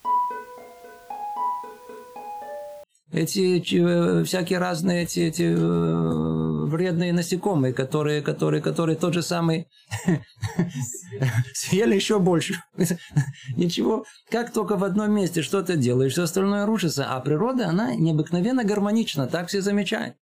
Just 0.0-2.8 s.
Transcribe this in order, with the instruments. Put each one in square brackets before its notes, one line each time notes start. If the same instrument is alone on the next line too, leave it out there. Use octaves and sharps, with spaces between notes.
[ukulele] B5
B4
F5
B4
G#5
B5
B4
B4
G#5
D5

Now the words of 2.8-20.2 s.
эти всякие разные эти, эти э, вредные насекомые, которые, которые, которые тот же самый съели еще больше. Ничего, как только в одном месте что-то делаешь, все остальное рушится, а природа, она необыкновенно гармонична, так все замечают.